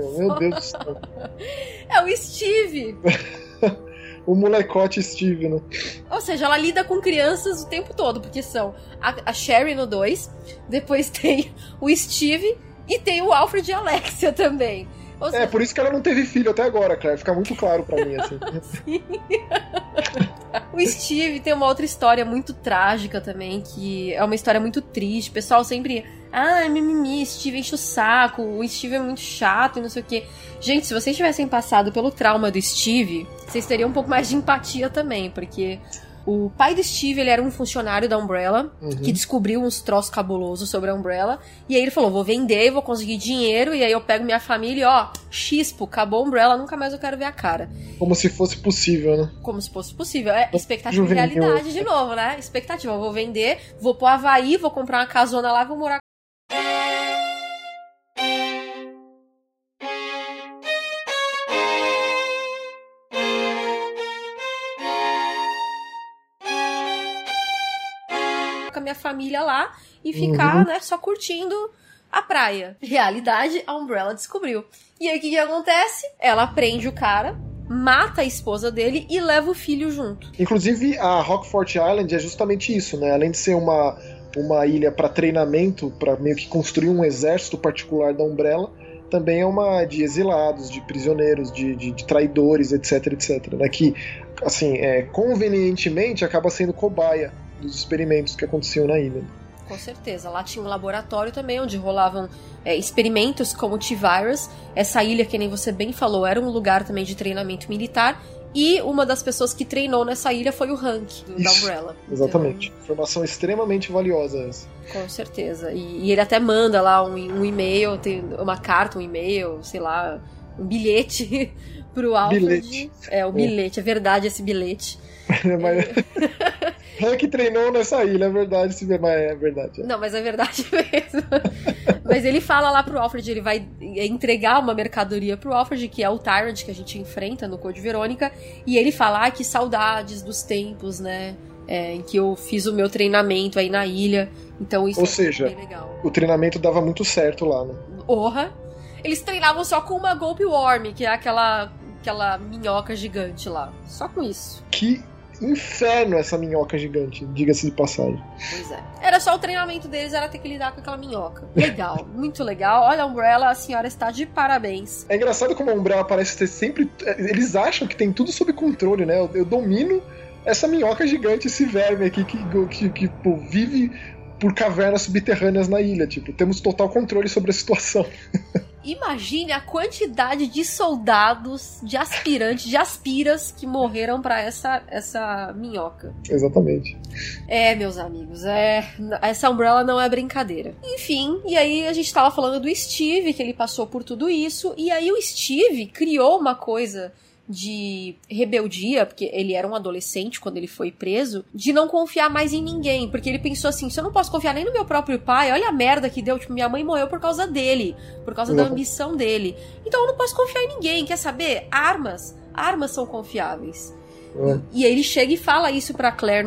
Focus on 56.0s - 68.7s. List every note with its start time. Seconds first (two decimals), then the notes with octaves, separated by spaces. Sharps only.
56.51 C#4 G4 F5
58.17 C4 G4 G5
59.82 C#4 G#4
60.65 D#5
61.06 C#5
61.48 A#3 D#4 G#4 C5
63.14 A#3 F4 G#4 C5
63.55 A#4
63.96 A#4
64.38 C5
64.78 C#4 F4 G#4 A#5
66.44 C#4 G4 G#5
66.85 G5
67.27 G5
68.09 C#4 F4 G#4 F5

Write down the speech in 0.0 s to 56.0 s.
meu, meu Deus do céu. É o Steve! o molecote Steve, né? Ou seja, ela lida com crianças o tempo todo, porque são a, a Sherry no 2, depois tem o Steve e tem o Alfred e a Alexia também. Ou seja... É, por isso que ela não teve filho até agora, Claire. Fica muito claro para mim, assim. Sim. o Steve tem uma outra história muito trágica também, que é uma história muito triste. O pessoal sempre. Ah, mimimi, Steve enche o saco, o Steve é muito chato e não sei o quê. Gente, se vocês tivessem passado pelo trauma do Steve, vocês teriam um pouco mais de empatia também, porque o pai do Steve, ele era um funcionário da Umbrella, uhum. que descobriu uns troços cabulosos sobre a Umbrella. E aí ele falou: vou vender, vou conseguir dinheiro, e aí eu pego minha família e ó, chispo, acabou a Umbrella, nunca mais eu quero ver a cara. Como se fosse possível, né? Como se fosse possível. É expectativa e realidade de novo, né? Expectativa. Eu vou vender, vou pro Havaí, vou comprar uma casona lá, vou morar